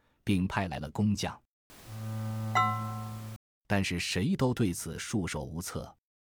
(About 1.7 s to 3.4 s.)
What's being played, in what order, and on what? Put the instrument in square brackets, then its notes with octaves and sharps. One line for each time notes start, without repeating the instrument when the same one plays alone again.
[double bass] A2
[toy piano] F#5 C6 E6